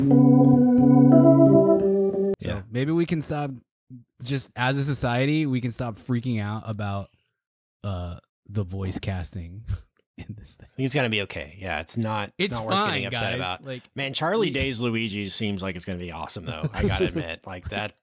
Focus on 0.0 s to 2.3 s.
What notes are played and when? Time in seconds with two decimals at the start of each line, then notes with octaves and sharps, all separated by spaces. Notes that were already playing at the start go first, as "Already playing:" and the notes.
Already playing: C#3
0.11 B3
0.44 B3
0.78 C#3
1.12 E4
1.46 G3
1.80 G3
2.13 G3